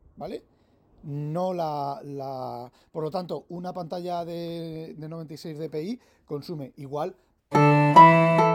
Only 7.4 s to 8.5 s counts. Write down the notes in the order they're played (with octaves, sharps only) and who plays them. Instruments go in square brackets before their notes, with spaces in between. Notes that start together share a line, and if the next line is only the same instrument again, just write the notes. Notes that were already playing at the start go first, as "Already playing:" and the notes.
[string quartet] D3 D4 [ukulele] A4
[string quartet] E3 E4 [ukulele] E5 B5
[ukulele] A4